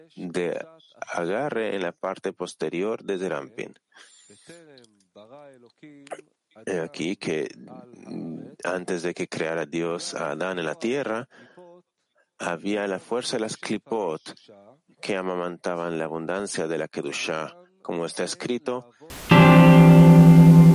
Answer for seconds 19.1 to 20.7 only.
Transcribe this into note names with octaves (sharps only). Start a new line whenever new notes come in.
E3 F3 C4 D4 G4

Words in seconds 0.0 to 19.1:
de agarre en la parte posterior de Zerampin. Aquí que antes de que creara Dios a Adán en la tierra, había la fuerza de las clipot que amamantaban la abundancia de la Kedushah, como está escrito,